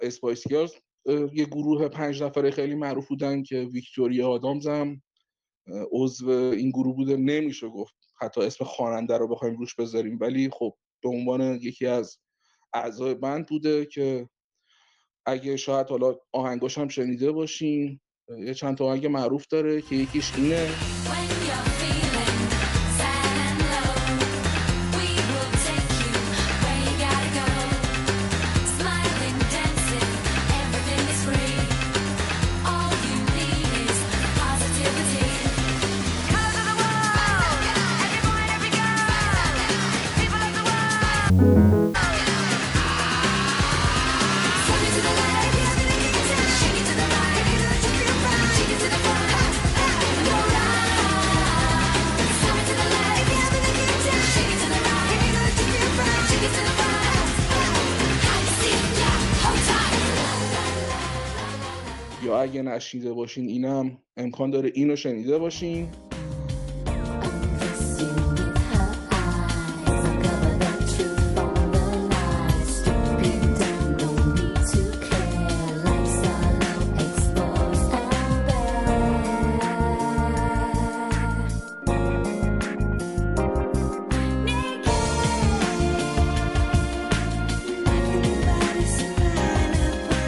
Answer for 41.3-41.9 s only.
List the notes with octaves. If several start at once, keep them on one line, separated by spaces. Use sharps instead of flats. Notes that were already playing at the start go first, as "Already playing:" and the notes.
Already playing: F#2
G#3 B3
E2 G#2
F#2
E3 G#3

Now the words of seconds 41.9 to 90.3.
اگه نشنیده باشین اینم امکان داره اینو شنیده باشین.